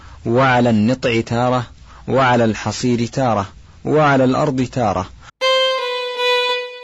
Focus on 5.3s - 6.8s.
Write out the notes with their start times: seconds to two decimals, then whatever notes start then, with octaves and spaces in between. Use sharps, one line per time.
5.41 C5
5.80 B4
6.16 B4